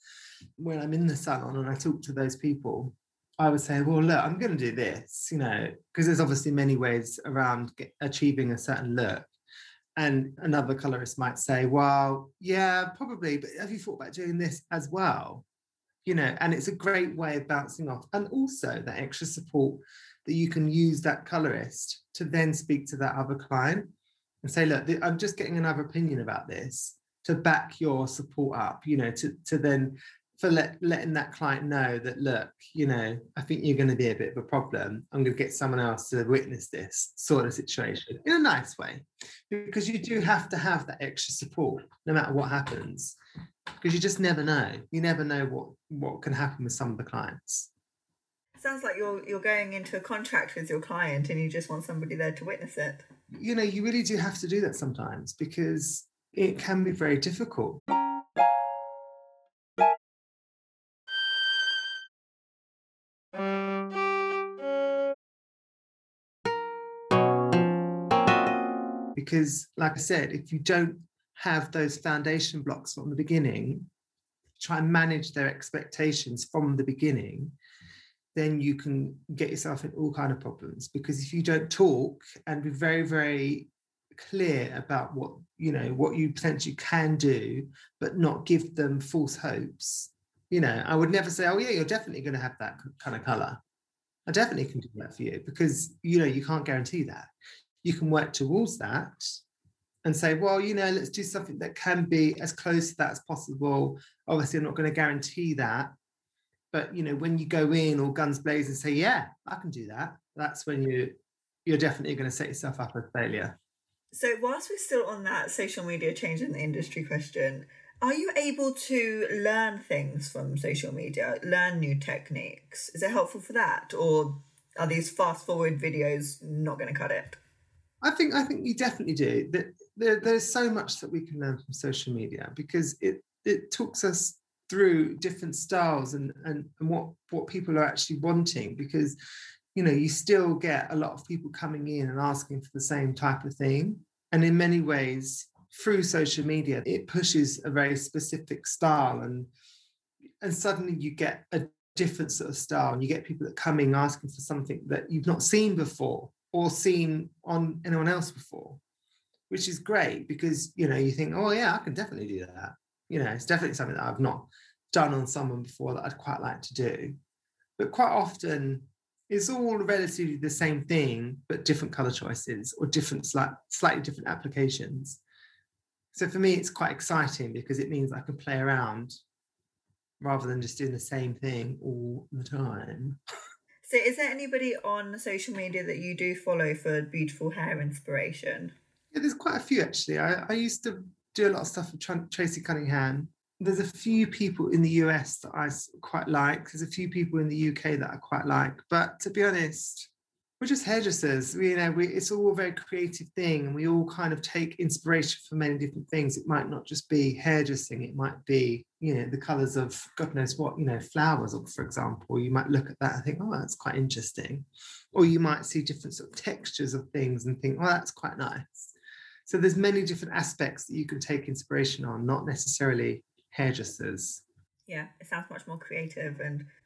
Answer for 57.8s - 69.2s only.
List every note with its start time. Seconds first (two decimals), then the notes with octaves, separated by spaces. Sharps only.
57.88 C#4 G5 A#5
58.36 C#5 F5 G#5 A#5
59.78 A#4 E5 G#5 A5
61.09 G6
63.35 G3
63.92 G4
64.60 C#4
66.45 A#4
67.11 B2 F#3 C#4
67.53 F3
68.11 A#3 C4 C#4
68.27 F4 F#4 D#5 E5
68.47 D#5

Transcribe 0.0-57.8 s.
When i'm in the salon and i talk to those people I would say, well, look, I'm going to do this, you know, because there's obviously many ways around get, achieving a certain look. And another colorist might say, well, yeah, probably, but have you thought about doing this as well? You know, and it's a great way of bouncing off. And also that extra support that you can use that colorist to then speak to that other client and say, look, I'm just getting another opinion about this to back your support up, you know, to, to then for let, letting that client know that look you know i think you're going to be a bit of a problem. I'm going to get someone else to witness this sort of situation in a nice way. Because you do have to have that extra support no matter what happens. Because you just never know. You never know what what can happen with some of the clients. Sounds like you're you're going into a contract with your client and you just want somebody there to witness it. You know you really do have to do that sometimes because it can be very difficult.